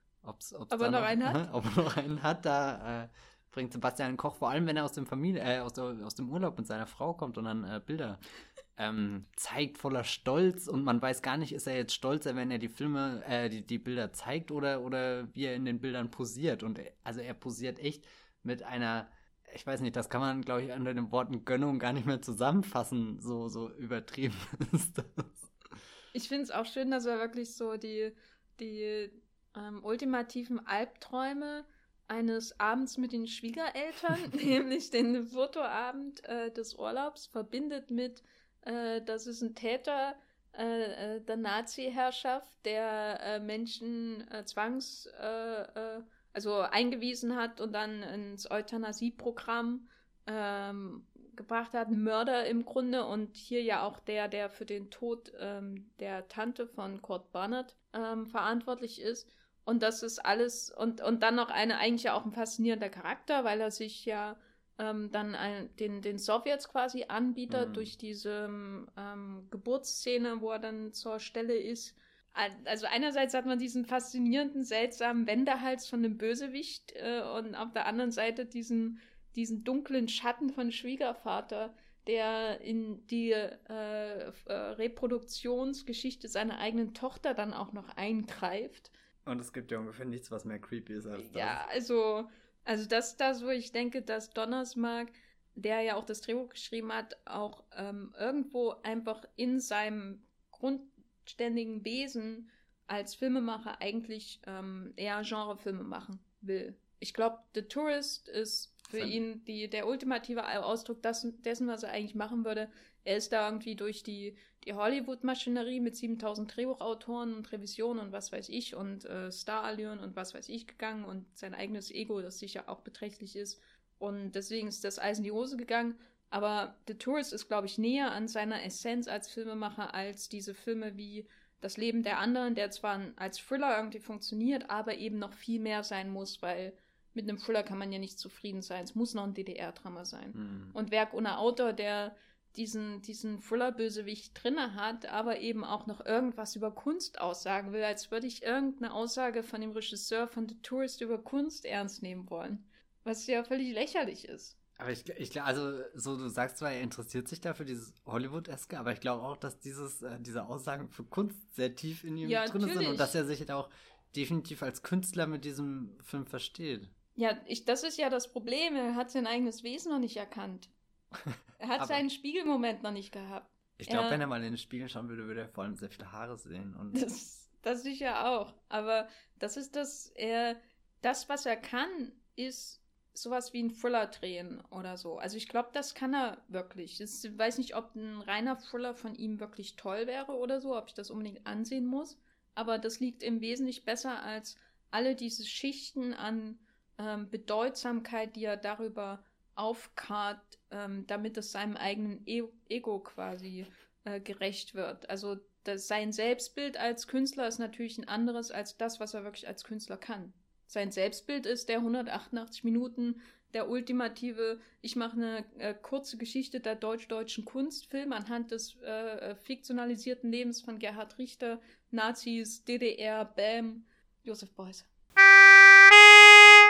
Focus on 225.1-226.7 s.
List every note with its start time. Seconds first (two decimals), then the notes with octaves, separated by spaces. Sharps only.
225.18 G4
225.91 G#4